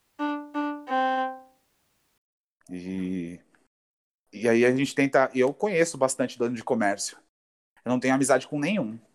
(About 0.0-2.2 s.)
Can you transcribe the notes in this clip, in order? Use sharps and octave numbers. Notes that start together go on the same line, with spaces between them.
D4
D4
C4